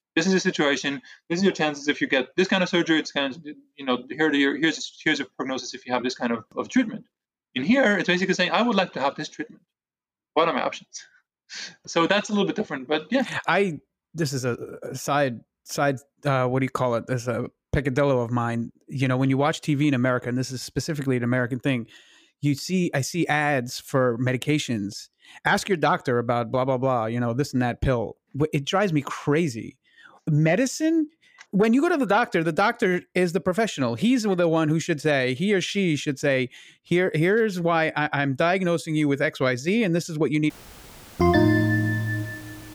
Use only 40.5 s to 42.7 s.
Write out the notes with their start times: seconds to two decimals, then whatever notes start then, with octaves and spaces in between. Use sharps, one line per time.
41.20 F2 F4 C6
41.34 A2 D#4 A6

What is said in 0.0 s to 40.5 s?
this is the situation this is your chances if you get this kind of surgery it's kind of you know here your, here's here's your prognosis if you have this kind of, of treatment in here it's basically saying i would like to have this treatment what are my options so that's a little bit different but yeah I this is a a side side uh what do you call it? There's a peccadillo of mine. You know, when you watch TV in America, and this is specifically an American thing, you see I see ads for medications. Ask your doctor about blah blah blah, you know, this and that pill. It drives me crazy. Medicine when you go to the doctor, the doctor is the professional. He's the one who should say, he or she should say, here, here's why I, I'm diagnosing you with XYZ, and this is what you need